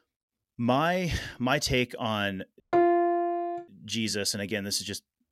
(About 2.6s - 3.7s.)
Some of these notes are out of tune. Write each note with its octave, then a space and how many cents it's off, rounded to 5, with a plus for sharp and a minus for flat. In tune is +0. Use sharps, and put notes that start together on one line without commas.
F4 -15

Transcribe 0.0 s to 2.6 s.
My my take on